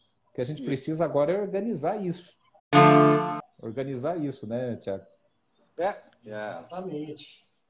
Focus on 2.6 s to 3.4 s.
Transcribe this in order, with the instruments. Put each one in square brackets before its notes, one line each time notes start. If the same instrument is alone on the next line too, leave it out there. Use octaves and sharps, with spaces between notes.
[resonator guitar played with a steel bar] D3 F3 A3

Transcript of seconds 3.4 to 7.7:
organizar isso, né, Tiago? É, é. Exatamente.